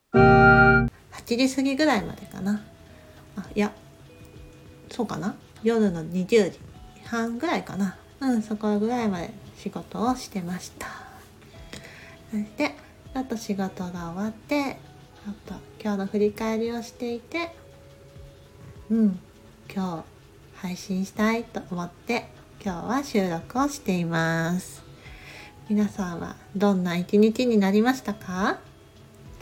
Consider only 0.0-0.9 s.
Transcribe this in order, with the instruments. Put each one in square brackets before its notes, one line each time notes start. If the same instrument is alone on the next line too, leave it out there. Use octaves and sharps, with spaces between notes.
[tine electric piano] A1 C3 A#3 [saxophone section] G4 [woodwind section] D#5 G5 F6